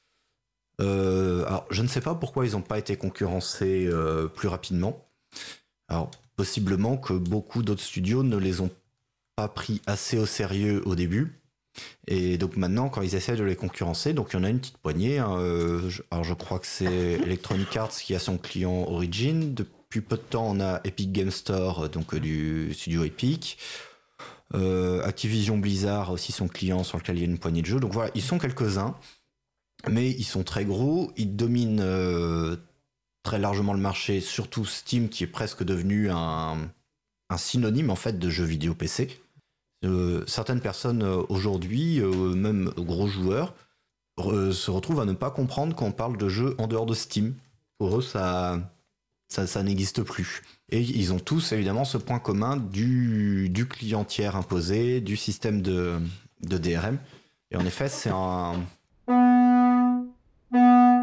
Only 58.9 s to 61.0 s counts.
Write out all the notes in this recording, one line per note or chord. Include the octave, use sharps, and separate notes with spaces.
B3
B3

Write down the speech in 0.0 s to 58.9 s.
Euh, alors, je ne sais pas pourquoi ils n'ont pas été concurrencés plus rapidement. Alors, possiblement que beaucoup d'autres studios ne les ont pas pris assez au sérieux au début. Et donc maintenant, quand ils essaient de les concurrencer, donc il y en a une petite poignée. hein, euh, je- alors je crois que c'est Electronic Arts qui a son client Origin. Depuis peu de temps, on a Epic Game Store, euh, donc euh, du studio Epic. Euh, Activision Blizzard aussi son client sur lequel il y a une poignée de jeux. Donc voilà, ils sont quelques-uns, mais ils sont très gros. Ils dominent euh, très largement le marché, surtout Steam qui est presque devenu un, synonyme en fait de jeux vidéo PC. Euh, certaines personnes euh, aujourd'hui, euh, même gros joueurs, se retrouvent à ne pas comprendre quand on parle de jeux en dehors de Steam. Pour eux, ça, ça, ça n'existe plus. Et ils ont tous évidemment ce point commun du, du client tiers imposé, du système de, de DRM. Et en effet, c'est un,